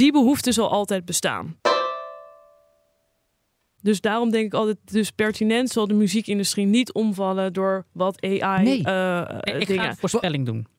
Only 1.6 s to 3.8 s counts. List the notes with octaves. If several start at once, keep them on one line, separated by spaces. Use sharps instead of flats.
C5 D5 E5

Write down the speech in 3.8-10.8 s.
Dus daarom denk ik altijd, dus pertinent zal de muziekindustrie niet omvallen door wat AI Nee. eh, Ik ga een voorspelling doen.